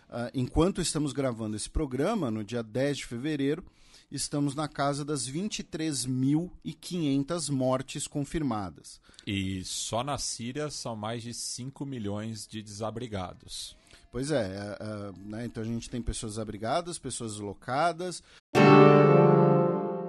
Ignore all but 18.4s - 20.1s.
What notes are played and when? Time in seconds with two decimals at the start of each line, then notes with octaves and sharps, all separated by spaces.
18.55 D3 G3 G#3 D4 F#4 G4 A4
19.04 F3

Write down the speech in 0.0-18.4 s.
enquanto estamos gravando esse programa, no dia 10 de fevereiro, estamos na casa das 23.500 mortes confirmadas. E só na Síria são mais de 5 milhões de desabrigados. Pois é, é, é, né, então a gente tem pessoas desabrigadas, pessoas deslocadas,